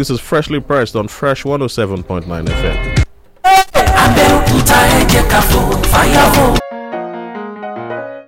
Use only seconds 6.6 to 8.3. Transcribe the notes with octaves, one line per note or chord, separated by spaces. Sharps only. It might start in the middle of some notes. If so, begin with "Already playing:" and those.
Already playing: C#5 F5
A#3
F3 D#5 F#5
A#3
G#3
G#3
D#5 F#5
A#2
B4 D#5
C#4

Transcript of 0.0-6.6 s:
This is freshly pressed on Fresh 107.9 FM. Abẹ́òkúta ẹ jẹ́ ká fò fáyọ̀ fò